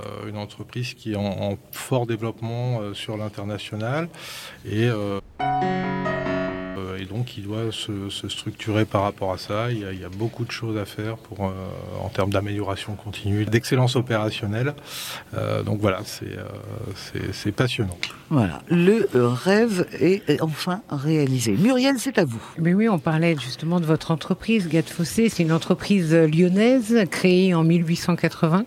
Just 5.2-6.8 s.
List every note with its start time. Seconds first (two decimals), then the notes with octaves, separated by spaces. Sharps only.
5.39 C#3 F#5
5.61 F#3
5.83 C#3
6.05 F#2 D#5
6.26 F#2
6.48 F#2